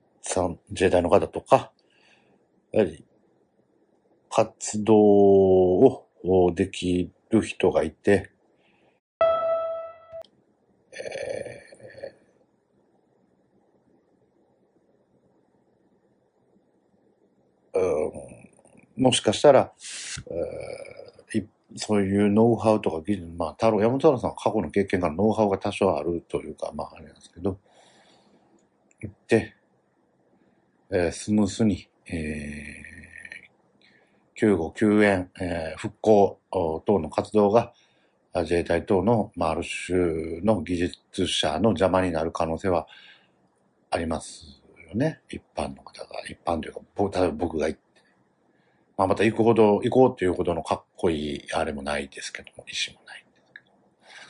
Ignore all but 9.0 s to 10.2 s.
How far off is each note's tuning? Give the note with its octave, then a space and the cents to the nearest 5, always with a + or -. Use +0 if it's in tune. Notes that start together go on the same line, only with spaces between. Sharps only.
E5 -5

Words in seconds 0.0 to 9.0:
さん、自衛隊の方とか、やはり活動をできる人がいて、